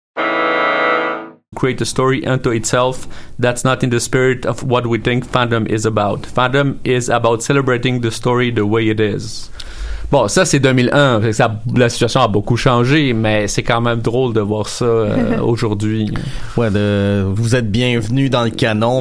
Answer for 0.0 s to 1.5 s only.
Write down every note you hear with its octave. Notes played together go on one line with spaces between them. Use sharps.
A2 C#3 E3 B3 D#4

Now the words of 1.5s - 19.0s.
create a story unto itself. That's not in the spirit of what we think fandom is about. Fandom is about celebrating the story the way it is. Bon, ça c'est 2001, ça, la situation a beaucoup changé, mais c'est quand même drôle de voir ça euh, aujourd'hui. Ouais, de, vous êtes bienvenue dans le canon,